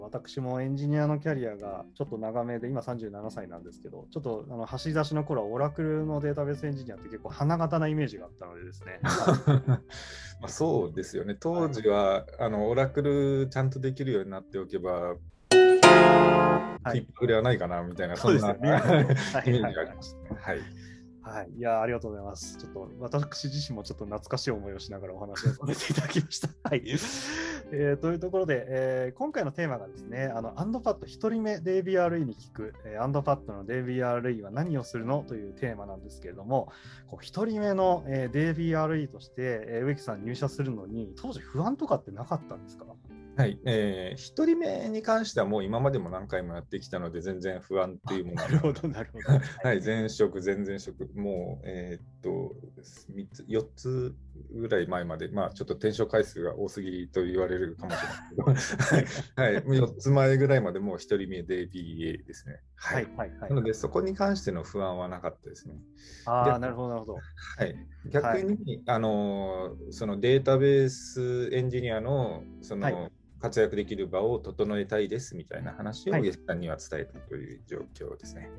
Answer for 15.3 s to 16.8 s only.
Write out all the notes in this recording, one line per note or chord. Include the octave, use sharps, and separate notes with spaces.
F#4
D2 F3 G#3 F4 G#4 A#5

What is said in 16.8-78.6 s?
い、ピックではないかなみたいな、そんな、ね、イメージがありましたね。はいはい。いや、ありがとうございます。ちょっと私自身もちょっと懐かしい思いをしながらお話をさせていただきました。はい。えー、というところで、えー、今回のテーマがですね、あの、アンドパッド1人目 DBRE に聞く、えー、アンドパッドの DBRE は何をするのというテーマなんですけれども、こう1人目の、えー、DBRE として、えー、植木さん入社するのに、当時不安とかってなかったんですか？はい、えー、1人目に関してはもう今までも何回もやってきたので全然不安っていうものなるほどなるほど。はい、前職、前々職、もう、えー、っと3つ、4つ ぐらい前まで、まあちょっと転職回数が多すぎと言われるかもしれ ないけど、はい、 はい、4つ前ぐらいまでもう1人目で BA ですね。はい、はい、はい。なのでそこに関しての不安はなかったですね。ああ、なるほど、なるほど。はい。逆に、あのそのデータベースエンジニアのその、活躍できる場を整えたいですみたいな話をゲスさんには伝えたという状況ですね。